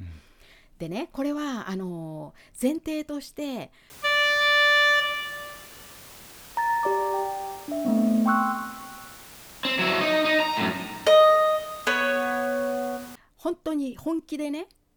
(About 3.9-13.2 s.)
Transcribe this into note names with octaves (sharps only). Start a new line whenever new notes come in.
D5
A#5 A6
G4 D5 A#5 D6
G5
D4 E5
A3 B3 C4
G5 C6 C#6 E6 F#6
C4
F#3 E4
D#4
D#4
A#5
F#2 A2
D#5
B3 C#5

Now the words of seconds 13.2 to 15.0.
本当に本気でね